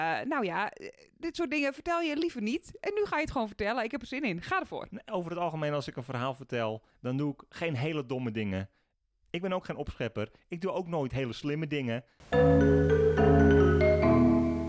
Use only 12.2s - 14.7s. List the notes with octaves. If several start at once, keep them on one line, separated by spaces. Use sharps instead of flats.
E2 D#3 A3 C#4 B4
G#4
A4
E2 D#3 A3 C#4 G#4
G#4
G#4
F#4
D#5
B2 G#3 B3 E4 E5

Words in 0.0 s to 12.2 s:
nou ja, dit soort dingen vertel je liever niet. En nu ga je het gewoon vertellen. Ik heb er zin in. Ga ervoor. Over het algemeen, als ik een verhaal vertel, dan doe ik geen hele domme dingen. Ik ben ook geen opschepper. Ik doe ook nooit hele slimme dingen.